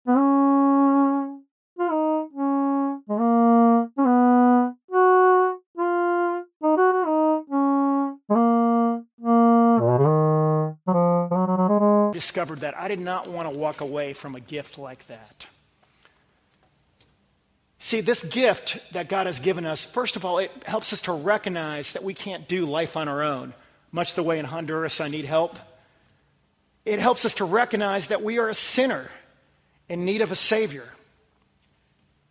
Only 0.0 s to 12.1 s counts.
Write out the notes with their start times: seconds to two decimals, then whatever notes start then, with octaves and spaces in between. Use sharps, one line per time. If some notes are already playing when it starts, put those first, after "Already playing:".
0.08 B3
0.18 C#4
1.79 F4
1.90 D#4
2.33 C#4
3.09 G#3
3.19 A#3
3.98 C#4
4.05 B3
4.91 F#4
5.77 F4
6.63 D#4
6.77 F#4
6.92 F#4
7.06 D#4
7.50 C#4
8.30 G#3
8.35 A#3
9.21 A#3
9.80 A#2
9.89 B2
9.98 C#3
10.07 D#3
10.88 F#3
10.93 F3
11.31 F3
11.36 F#3
11.47 F#3
11.57 F#3
11.69 G#3
11.79 G#3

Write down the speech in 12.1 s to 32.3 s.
discovered that I did not want to walk away from a gift like that. See, this gift that God has given us, first of all, it helps us to recognize that we can't do life on our own much the way in Honduras I need help. It helps us to recognize that we are a sinner in need of a Savior.